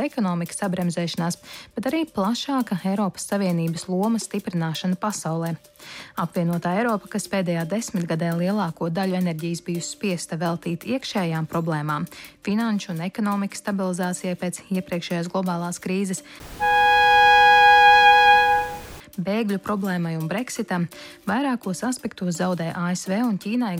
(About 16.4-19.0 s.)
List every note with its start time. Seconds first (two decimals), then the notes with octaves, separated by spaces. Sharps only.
16.61 B4 G#5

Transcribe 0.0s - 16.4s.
ekonomikas sabremzēšanās, bet arī plašāka Eiropas Savienības lomas stiprināšana pasaulē. Apvienotā Eiropa, kas pēdējā desmitgadē lielāko daļu enerģijas bijusi spiesta veltīt iekšējām problēmām, finanšu un ekonomikas stabilizācijai pēc iepriekšējās globālās krīzes,